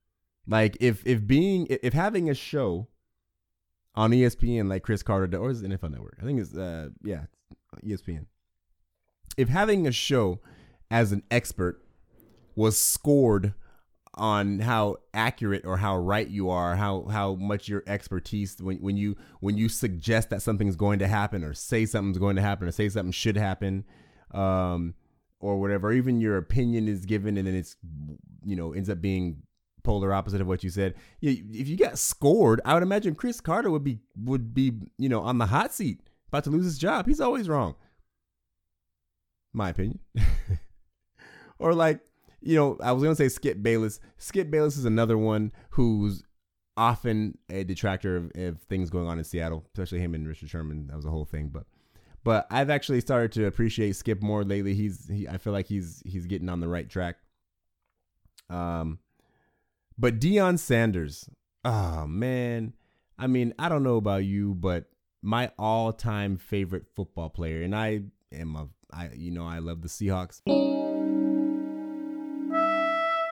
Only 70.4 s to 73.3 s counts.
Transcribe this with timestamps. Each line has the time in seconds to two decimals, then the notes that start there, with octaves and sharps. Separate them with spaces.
70.47 G3 C#4 D#4
72.53 E5